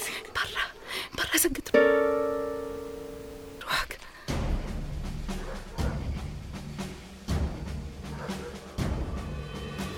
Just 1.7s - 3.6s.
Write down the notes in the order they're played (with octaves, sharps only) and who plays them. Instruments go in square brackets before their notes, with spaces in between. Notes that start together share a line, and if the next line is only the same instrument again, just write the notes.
[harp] C#4 A4 A#4 C#5 D5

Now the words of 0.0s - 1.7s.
فيك. برا برا سقط